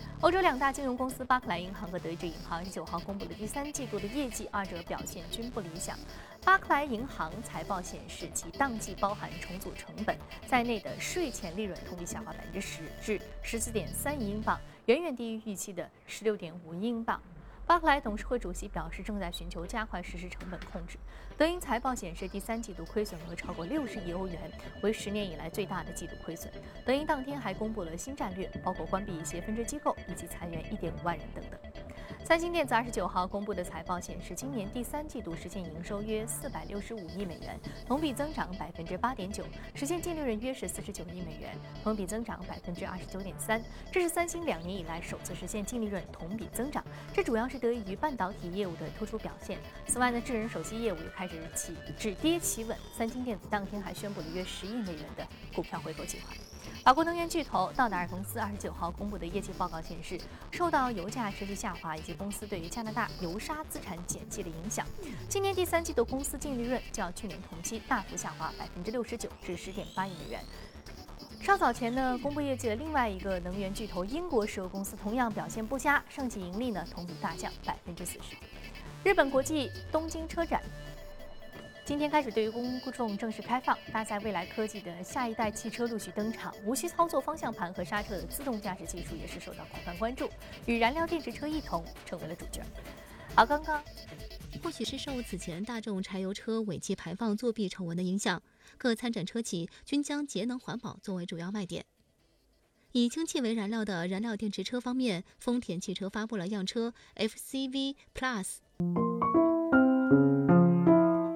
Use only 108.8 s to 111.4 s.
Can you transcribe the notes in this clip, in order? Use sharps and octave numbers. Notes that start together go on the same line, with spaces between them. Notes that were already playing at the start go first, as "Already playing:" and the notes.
Already playing: F3
A#3 C6
C#6
E4
C4 F6
C#3
F3
E4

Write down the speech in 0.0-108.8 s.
欧洲两大金融公司巴克莱银行和德意志银行九号公布的第三季度的业绩，二者表现均不理想。巴克莱银行财报显示，其当季包含重组成本在内的税前利润同比下滑百分之十，至十四点三亿英镑，远远低于预期的十六点五英镑。巴克莱董事会主席表示，正在寻求加快实施成本控制。德银财报显示，第三季度亏损额超过六十亿欧元，为十年以来最大的季度亏损。德银当天还公布了新战略，包括关闭一些分支机构以及裁员一点五万人等等。三星电子二十九号公布的财报显示，今年第三季度实现营收约四百六十五亿美元，同比增长百分之八点九，实现净利润约是四十九亿美元，同比增长百分之二十九点三。这是三星两年以来首次实现净利润同比增长，这主要是得益于半导体业务的突出表现。此外呢，智能手机业务也开始起止跌企稳。三星电子当天还宣布了约十亿美元的股票回购计划。法国能源巨头道达尔公司二十九号公布的业绩报告显示，受到油价持续下滑以及公司对于加拿大油砂资产减记的影响，今年第三季度公司净利润较去年同期大幅下滑百分之六十九至十点八亿美元。稍早前呢，公布业绩的另外一个能源巨头英国石油公司同样表现不佳，上季盈利呢同比大降百分之四十。日本国际东京车展。今天开始，对于公众正式开放，搭载未来科技的下一代汽车陆续登场，无需操作方向盘和刹车的自动驾驶技术也是受到广泛关注，与燃料电池车一同成为了主角。好，刚刚，或许是受此前大众柴油车尾气排放作弊丑闻的影响，各参展车企均将节能环保作为主要卖点。以氢气为燃料的燃料电池车方面，丰田汽车发布了样车 FCV Plus。